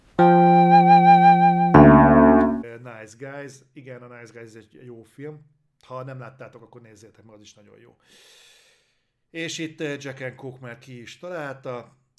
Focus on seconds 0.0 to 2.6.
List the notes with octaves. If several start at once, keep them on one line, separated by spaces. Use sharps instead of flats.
F3 G5
D2 A#3 C#4 E5